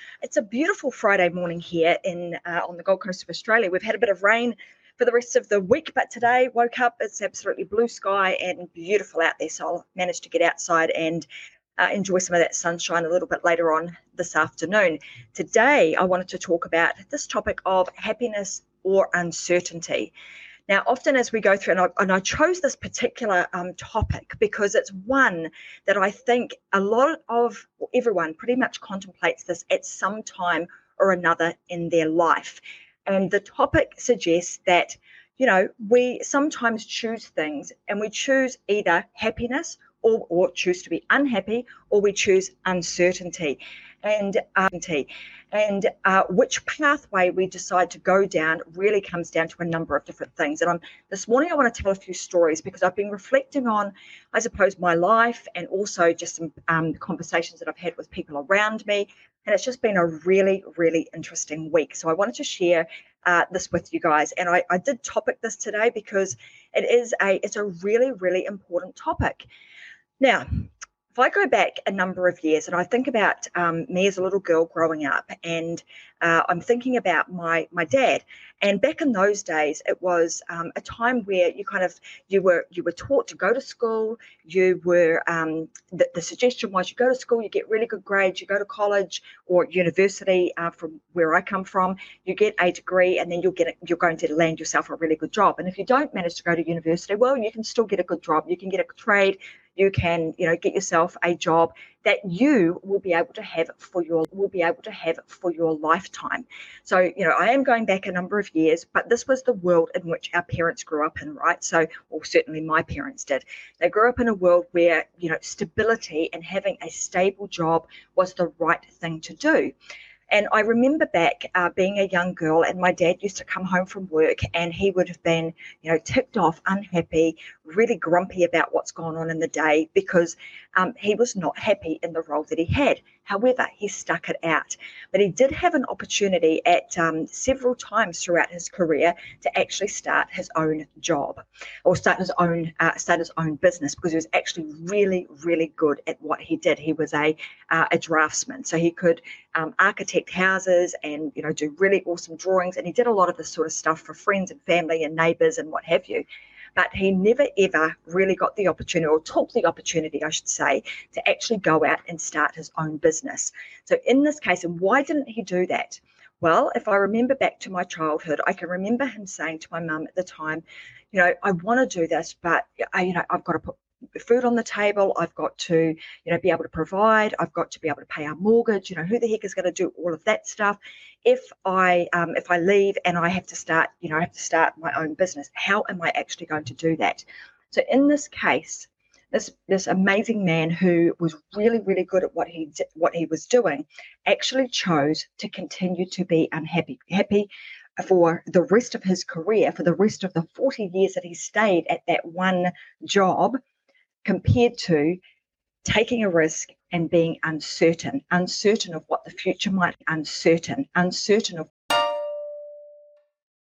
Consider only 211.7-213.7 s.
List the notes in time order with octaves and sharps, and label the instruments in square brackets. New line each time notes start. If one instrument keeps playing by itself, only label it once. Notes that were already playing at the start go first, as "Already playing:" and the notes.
[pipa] D5 F5 A#5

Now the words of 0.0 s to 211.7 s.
It's a beautiful Friday morning here in uh, on the Gold Coast of Australia. We've had a bit of rain for the rest of the week, but today woke up. It's absolutely blue sky and beautiful out there, so I'll manage to get outside and uh, enjoy some of that sunshine a little bit later on this afternoon. Today, I wanted to talk about this topic of happiness or uncertainty. Now, often as we go through, and I, and I chose this particular um, topic because it's one that I think a lot of everyone pretty much contemplates this at some time or another in their life. And the topic suggests that, you know, we sometimes choose things and we choose either happiness or, or choose to be unhappy or we choose uncertainty and uncertainty. And uh, which pathway we decide to go down really comes down to a number of different things. And I'm, this morning I want to tell a few stories because I've been reflecting on, I suppose, my life and also just some um, conversations that I've had with people around me. And it's just been a really, really interesting week. So I wanted to share uh, this with you guys. And I, I did topic this today because it is a it's a really, really important topic. Now, if I go back a number of years and I think about um, me as a little girl growing up, and uh, I'm thinking about my my dad, and back in those days, it was um, a time where you kind of you were you were taught to go to school. You were um, the, the, suggestion was you go to school, you get really good grades, you go to college or university. Uh, from where I come from, you get a degree, and then you'll get it, you're going to land yourself a really good job. And if you don't manage to go to university, well, you can still get a good job. You can get a trade you can you know get yourself a job that you will be able to have for your will be able to have for your lifetime. So you know i am going back a number of years but this was the world in which our parents grew up in right? So or certainly my parents did. They grew up in a world where you know stability and having a stable job was the right thing to do. And I remember back uh, being a young girl, and my dad used to come home from work, and he would have been, you know, ticked off, unhappy, really grumpy about what's gone on in the day because um, he was not happy in the role that he had. However, he stuck it out. But he did have an opportunity at um, several times throughout his career to actually start his own job or start his own uh, start his own business because he was actually really, really good at what he did. He was a uh, a draftsman, so he could um, architect houses and you know do really awesome drawings, and he did a lot of this sort of stuff for friends and family and neighbors and what have you but he never ever really got the opportunity or took the opportunity, I should say, to actually go out and start his own business. So in this case, and why didn't he do that? Well, if I remember back to my childhood, I can remember him saying to my mum at the time, you know, I want to do this, but I, you know, I've got to put food on the table. I've got to, you know, be able to provide. I've got to be able to pay our mortgage. You know, who the heck is going to do all of that stuff? If I um, if I leave and I have to start, you know, I have to start my own business. How am I actually going to do that? So in this case, this this amazing man who was really really good at what he what he was doing actually chose to continue to be unhappy happy for the rest of his career for the rest of the 40 years that he stayed at that one job compared to taking a risk and being uncertain, uncertain of what the future might, uncertain, uncertain of